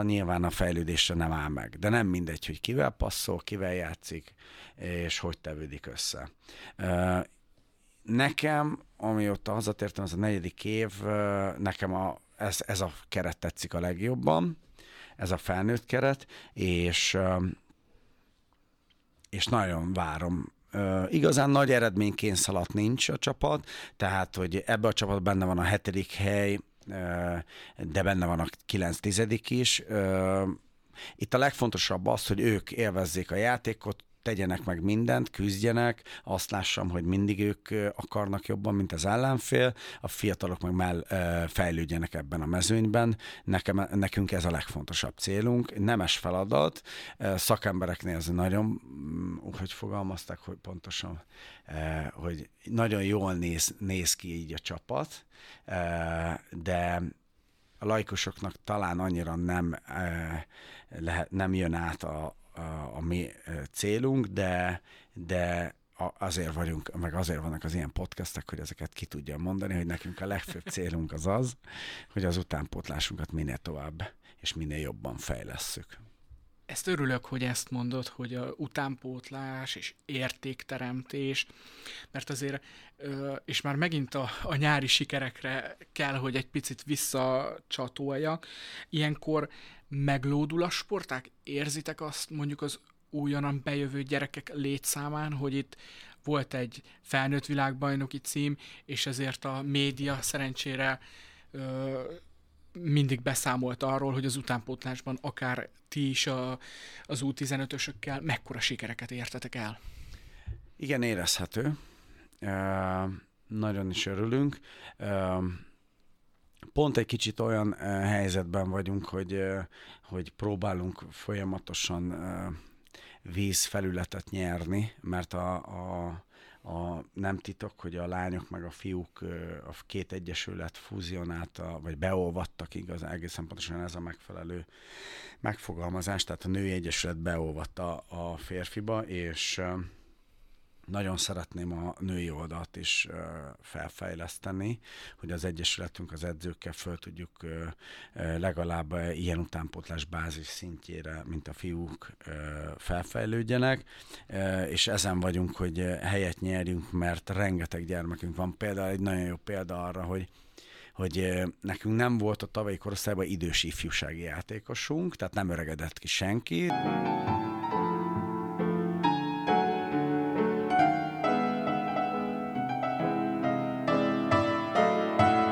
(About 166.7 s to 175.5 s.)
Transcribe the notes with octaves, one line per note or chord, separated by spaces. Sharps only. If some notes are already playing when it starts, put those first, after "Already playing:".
Already playing: C3 D#3 F#3 A#3 F#5 G#5
D#3 F#3 A#3
G5 A5
A2 G5 A5
A#5
F3 A3 A5 B5
A2
F3 A3
D3 G#5 A#5
F#3 A3 F#5 G#5
D3
F#3 A3
F#5
D#3 F5 G5
G#3 B3 E5 F#5
D#3 E5 F#5
G5
E5 F#5
G#3 B3
C3 F#5
G5
E5 F#5
E3 G#3 C4 E5 F#5
C3 D#5 F5
E3 G#3 C4 D5 E5
A2 D5 E5
F#3 A3 D#5 F5
A2 E5 F#5